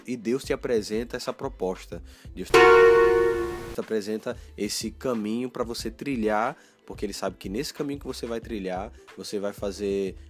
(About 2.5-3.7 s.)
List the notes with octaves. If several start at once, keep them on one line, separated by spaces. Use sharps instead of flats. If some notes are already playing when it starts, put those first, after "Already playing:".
F4 F#4 A#4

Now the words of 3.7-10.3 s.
te apresenta esse caminho para você trilhar, porque Ele sabe que nesse caminho que você vai trilhar, você vai fazer